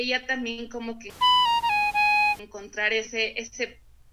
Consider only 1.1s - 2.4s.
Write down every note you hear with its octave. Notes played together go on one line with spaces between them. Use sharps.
B5
A#5
A#5
G#5
G#5